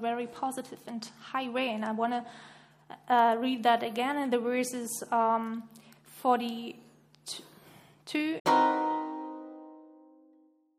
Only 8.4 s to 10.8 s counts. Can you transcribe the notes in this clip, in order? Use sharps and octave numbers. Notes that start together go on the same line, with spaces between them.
C4 D#4 E4 F#4 A#4 B4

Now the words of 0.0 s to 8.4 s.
very positive and high way. And I want to uh, read that again in the verses um, 42